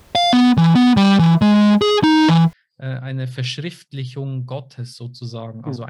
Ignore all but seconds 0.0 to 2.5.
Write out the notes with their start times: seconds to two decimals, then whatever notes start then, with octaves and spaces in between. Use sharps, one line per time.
0.15 F5
0.33 B3
0.57 E3
0.75 B3
0.97 G3
1.19 E3
1.42 G#3
1.82 G#4
2.04 D#4
2.28 E3